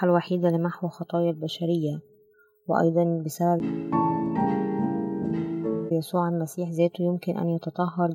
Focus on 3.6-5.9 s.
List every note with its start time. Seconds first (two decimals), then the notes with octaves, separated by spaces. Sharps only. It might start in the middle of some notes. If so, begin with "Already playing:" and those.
Already playing: C#3 E3 A3 C#4 E4
3.92 C#3 E3 A3 C#4 E4 A5 C#6
4.35 C#3 G3 A#3 E4 G5 A#5
4.78 C#3 G3 A#3 E4
5.21 E3 A3 E4
5.64 E3 A3 E4 A4 C#5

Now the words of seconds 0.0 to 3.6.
الوحيدة لمحو خطايا البشرية. وأيضا بسبب